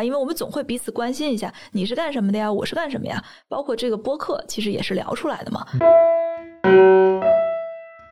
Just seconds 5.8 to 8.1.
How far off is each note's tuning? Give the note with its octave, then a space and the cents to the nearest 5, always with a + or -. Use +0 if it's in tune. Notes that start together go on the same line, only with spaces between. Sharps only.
E4 +15
F#3 +40
E5 +0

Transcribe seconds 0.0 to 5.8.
因为我们总会彼此关心一下，你是干什么的呀？我是干什么呀？包括这个播客，其实也是聊出来的嘛。